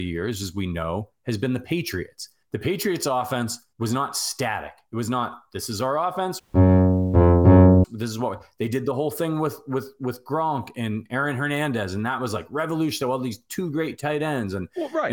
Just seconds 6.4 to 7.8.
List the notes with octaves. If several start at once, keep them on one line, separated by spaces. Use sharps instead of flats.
F#2
F2
F#2